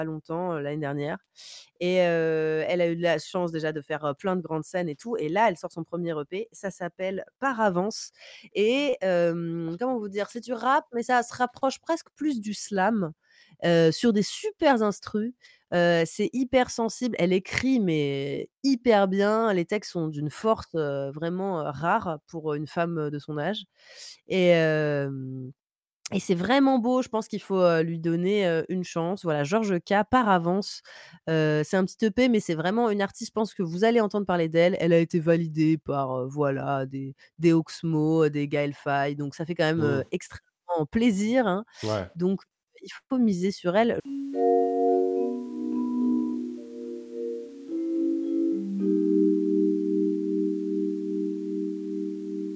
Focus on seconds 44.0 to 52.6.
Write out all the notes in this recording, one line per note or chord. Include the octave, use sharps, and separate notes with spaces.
C#4
F#4 A#4 D5 F5
C#4
F#4 A#4 D5 F5
B3
D#4 G#4
B3
D#4 G#4
F4
A#4 D5
F4
A#4 D5
C#4
E4 G#4 C5
C#4
E4 G#4 C5
G3
A#3 D#4 G4